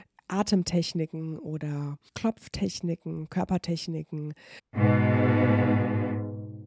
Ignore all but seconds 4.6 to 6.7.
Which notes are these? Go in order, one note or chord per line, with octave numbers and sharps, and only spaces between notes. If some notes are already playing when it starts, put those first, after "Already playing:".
G#2 B2